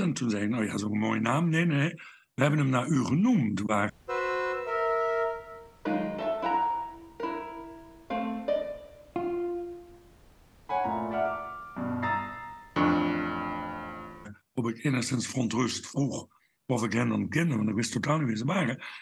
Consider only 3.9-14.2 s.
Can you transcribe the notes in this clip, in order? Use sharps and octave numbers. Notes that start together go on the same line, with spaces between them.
F#4 B4 C5 E6
A#4 E5
D#3 F#3 G#3 D#4 F4
A4 E5 A5
E4 F#5 G5 A#5
E4 A#4
A3 C4 F5
D5 D#5
F4
C#5 F#5 G#5 B5
A#2 A3 A#5
D5 E5 F#5 F6
D6
G2 B2
A#5 D#6 E6 A6 A#6 C7
A1 F2 D4 C#6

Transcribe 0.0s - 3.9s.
En toen zei ik, nou ja, zo'n mooie naam. Nee, nee, we hebben hem naar u genoemd.